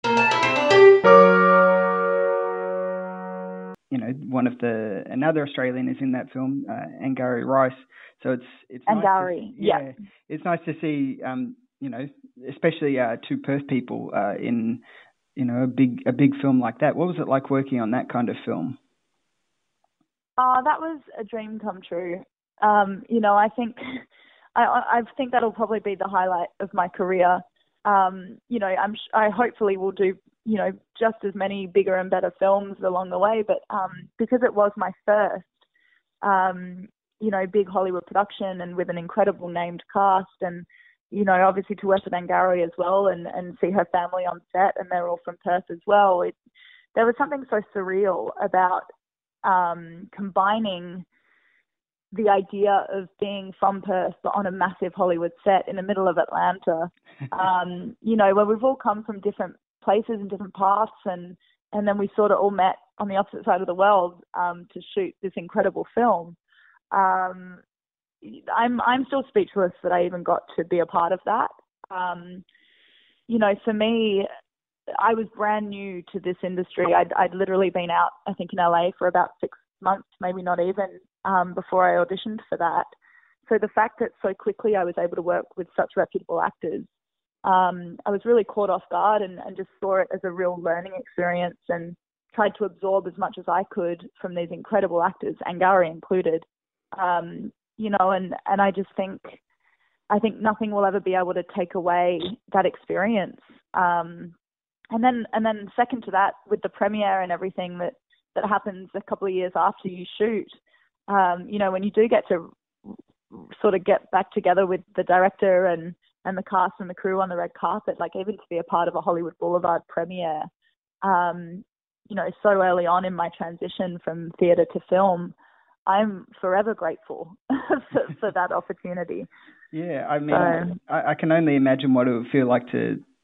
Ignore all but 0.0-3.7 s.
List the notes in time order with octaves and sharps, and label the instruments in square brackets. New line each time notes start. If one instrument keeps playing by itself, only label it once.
[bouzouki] A#3
A5
E4
C4
D4
G4
[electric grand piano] F#3 A#4 C#5 D6 F6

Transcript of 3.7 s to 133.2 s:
you know, one of the another Australian is in that film, uh, Angourie Rice. So it's it's nice to- Angourie, yeah. It's nice to see, um, you know, especially uh, two Perth people uh, in, you know, a big a big film like that. What was it like working on that kind of film? Uh, that was a dream come true. Um, you know, I think I, I think that'll probably be the highlight of my career. Um, you know, I'm I hopefully will do you know just as many bigger and better films along the way, but um, because it was my first, um, you know, big Hollywood production and with an incredible named cast and you know, obviously to with Angourie as well and, and see her family on set and they're all from Perth as well. It, there was something so surreal about um, combining the idea of being from Perth but on a massive Hollywood set in the middle of Atlanta. um, you know, where we've all come from different places and different paths and and then we sort of all met on the opposite side of the world um, to shoot this incredible film. Um, I'm I'm still speechless that I even got to be a part of that. Um, you know, for me, I was brand new to this industry. I'd I'd literally been out, I think, in LA for about six months, maybe not even, um, before I auditioned for that. So the fact that so quickly I was able to work with such reputable actors, um, I was really caught off guard and, and just saw it as a real learning experience and tried to absorb as much as I could from these incredible actors, Angourie included. Um, you know, and, and I just think I think nothing will ever be able to take away that experience. Um, and then and then second to that, with the premiere and everything that that happens a couple of years after you shoot, um, you know, when you do get to sort of get back together with the director and and the cast and the crew on the red carpet, like even to be a part of a Hollywood Boulevard premiere, um, you know, so early on in my transition from theatre to film, I'm forever grateful. for, for that opportunity. Yeah, I mean, So- I, I can only imagine what it would feel like to